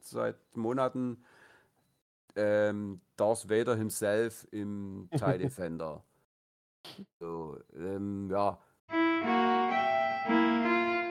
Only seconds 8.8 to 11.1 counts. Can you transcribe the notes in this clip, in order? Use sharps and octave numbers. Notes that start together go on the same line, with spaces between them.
E4
A#3 F#4
E5 G5
A#3 E4
F4